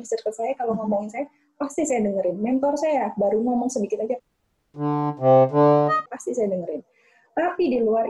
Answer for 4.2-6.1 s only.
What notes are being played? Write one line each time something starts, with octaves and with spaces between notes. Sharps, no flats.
D3
C3
D3
D#5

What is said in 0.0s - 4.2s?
circle saya, kalau ngomongin saya, pasti saya dengerin. Mentor saya, baru ngomong sedikit aja,